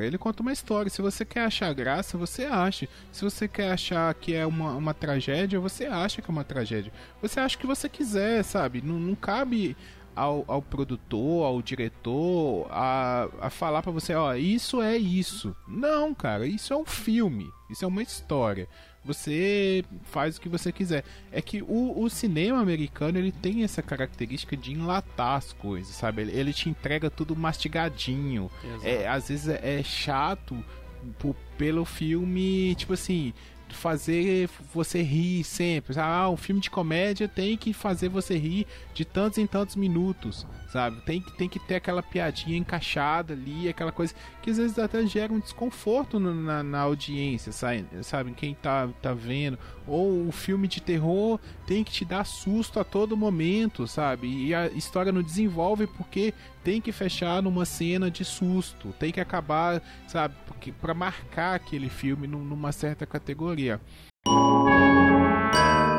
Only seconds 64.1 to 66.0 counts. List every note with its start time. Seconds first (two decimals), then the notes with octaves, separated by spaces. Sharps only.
64.26 A#2 G#3 C#4 B5
64.67 F1 C2 F#2 C#5
65.07 A3
65.53 D#2 D#5 B5 G6 G#6